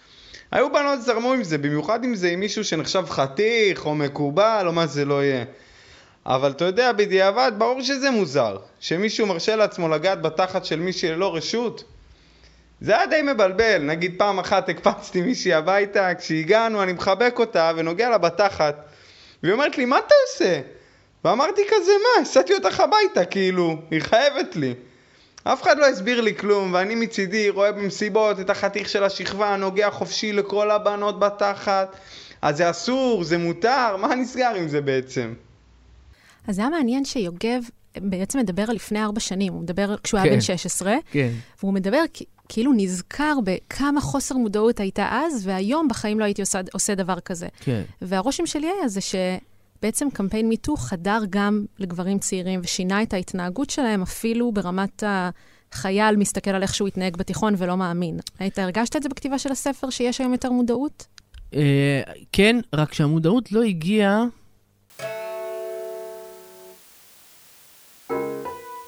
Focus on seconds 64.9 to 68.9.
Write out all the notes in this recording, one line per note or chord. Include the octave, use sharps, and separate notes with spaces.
F#3 A3
C#3 G#3 F4 A#4 G5
B4